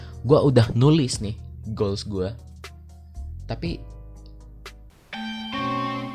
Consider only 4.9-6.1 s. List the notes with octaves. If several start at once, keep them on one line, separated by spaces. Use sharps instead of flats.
A3 G5
B2 C4 C#4 C#6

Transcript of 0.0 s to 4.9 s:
gue udah nulis nih goals gue tapi